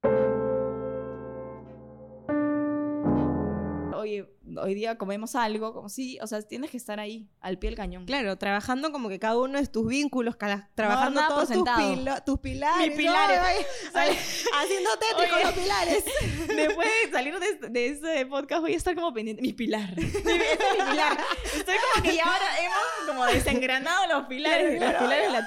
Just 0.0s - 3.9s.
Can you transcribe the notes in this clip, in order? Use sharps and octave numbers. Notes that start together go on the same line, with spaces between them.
D2 C3 G#3 C4 A4 C5
D4
E1 E2 D3 F3 G#3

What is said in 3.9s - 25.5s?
Oye, hoy día comemos algo. Como sí, o sea, tienes que estar ahí, al pie del cañón. Claro, trabajando como que cada uno de tus vínculos, cala- trabajando por todos tus, pila- tus pilares. Mis pilares. ¿no? Ay, haciendo tétrico Oye. los pilares. Después de salir de, este- de ese podcast voy a estar como pendiente. Mi pilar. Mi- ese es mi pilar. Estoy como que ya ahora hemos como desengranado los pilares, Claro, los pilares de la